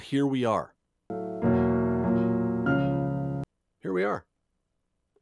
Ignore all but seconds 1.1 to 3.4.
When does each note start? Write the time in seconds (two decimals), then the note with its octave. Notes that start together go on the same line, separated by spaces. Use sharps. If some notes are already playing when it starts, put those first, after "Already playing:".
Already playing: A2 F#3 A3 F5
1.42 E2 B2 F#3 A#3
2.04 A#2 F#3 A#3
2.66 C#2 C#3 F3 F5 F6